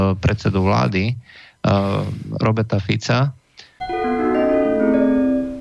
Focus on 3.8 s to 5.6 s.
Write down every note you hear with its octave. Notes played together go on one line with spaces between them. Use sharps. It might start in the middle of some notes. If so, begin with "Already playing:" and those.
Already playing: F#5
F4 A4
B3
D#4 F#4 A4
C#4 D#5
F4 A4
A3
C4 E4 G#4
C4 D5